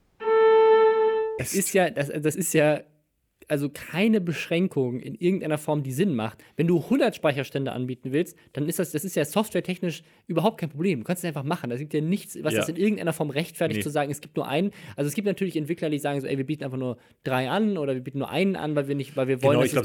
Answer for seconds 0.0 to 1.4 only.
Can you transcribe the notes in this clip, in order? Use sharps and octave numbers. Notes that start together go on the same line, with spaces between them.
A4